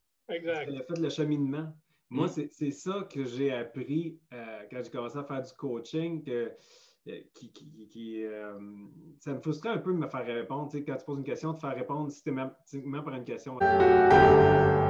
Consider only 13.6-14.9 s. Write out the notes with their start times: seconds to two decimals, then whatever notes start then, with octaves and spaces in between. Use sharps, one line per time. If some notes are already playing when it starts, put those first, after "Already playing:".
Already playing: F#2 F#3 A3 G4
13.80 F#4
14.11 G1 F#2 D3 A3 G4